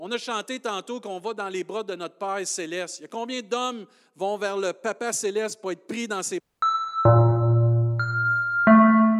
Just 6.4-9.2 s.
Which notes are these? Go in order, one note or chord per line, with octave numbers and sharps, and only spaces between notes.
E6
A#2
F6
A3